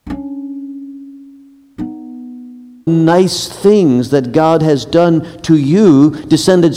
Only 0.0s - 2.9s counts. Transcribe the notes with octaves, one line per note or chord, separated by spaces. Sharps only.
C#4 D4
B3 D#4